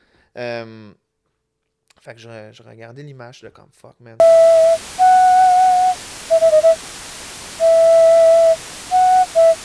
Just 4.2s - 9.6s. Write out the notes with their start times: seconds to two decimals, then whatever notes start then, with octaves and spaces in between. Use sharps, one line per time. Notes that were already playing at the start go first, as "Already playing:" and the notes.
Already playing: E5
4.99 F#5
6.30 E5
6.41 E5
6.51 D#5
6.63 E5
7.60 E5
8.92 F#5
9.35 E5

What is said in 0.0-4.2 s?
Euh, fait que je, je regardais l'image de comme fuck, man.